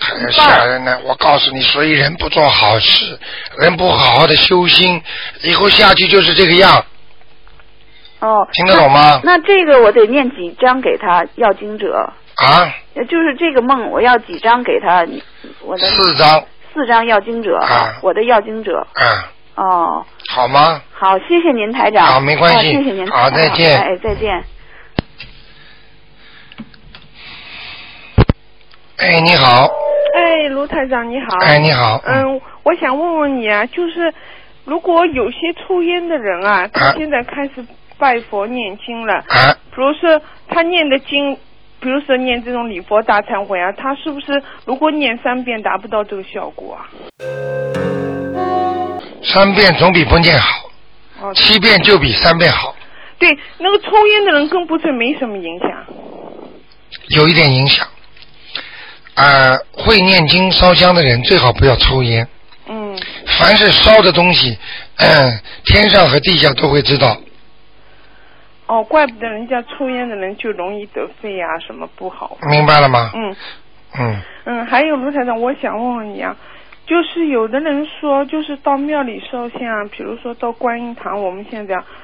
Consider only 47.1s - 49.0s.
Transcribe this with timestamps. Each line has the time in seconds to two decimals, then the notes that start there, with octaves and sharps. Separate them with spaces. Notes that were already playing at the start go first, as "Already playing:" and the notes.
47.20 C#2 C#3 C5
47.74 F#2
48.35 G#3 F4 F#4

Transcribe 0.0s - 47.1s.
很吓人呢，我告诉你，所以人不做好事，人不好好的修心，以后下去就是这个样。哦。听得懂吗？那这个我得念几张给他要经者。啊，就是这个梦，我要几张给他？我的四张，四张要经者啊，我的要经者啊，哦，好吗？好，谢谢您台长，好，没关系，谢谢您，好，再见，哎，再见。哎，你好。哎，卢台长你好。哎，你好。嗯，我想问问你啊，就是如果有些抽烟的人啊，他现在开始拜佛念经了，啊，比如说他念的经。比如说念这种礼佛大忏悔啊，他是不是如果念三遍达不到这个效果啊？